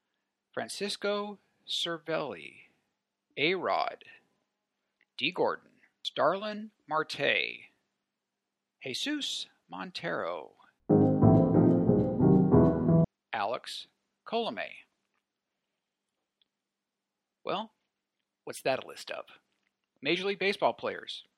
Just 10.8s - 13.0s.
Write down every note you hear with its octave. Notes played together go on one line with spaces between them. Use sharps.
G#2 D#3 G#3 C4
A#1 A2 E3 A3 C4
A#2 F3 A3 C4 D#4
C2 B2 G#3 C4
C2 C3 D#3 F#3
E2 B2 G#3 B3 E4
E3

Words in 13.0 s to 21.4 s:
Alex Colome. Well, what's that a list of? Major League Baseball players.